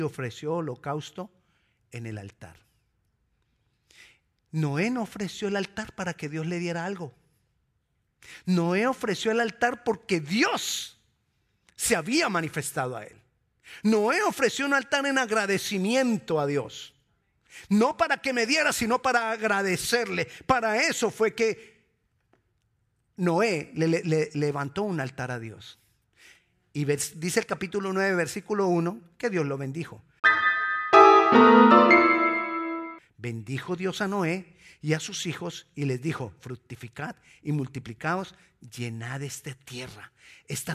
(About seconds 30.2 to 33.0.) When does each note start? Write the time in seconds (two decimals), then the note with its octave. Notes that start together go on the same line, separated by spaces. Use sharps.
30.24 D#6 G6 A6 B6
30.93 E4 G4 A4 E5 G#5 D#6
31.32 A3 B3 A#4 B4 A#5
31.71 F4 D5 E6
31.89 E4 C7 C#7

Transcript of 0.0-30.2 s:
ofreció holocausto en el altar. Noé no ofreció el altar para que Dios le diera algo. Noé ofreció el altar porque Dios se había manifestado a él. Noé ofreció un altar en agradecimiento a Dios. No para que me diera, sino para agradecerle. Para eso fue que Noé le, levantó un altar a Dios. Y dice el capítulo 9, versículo 1, que Dios lo bendijo.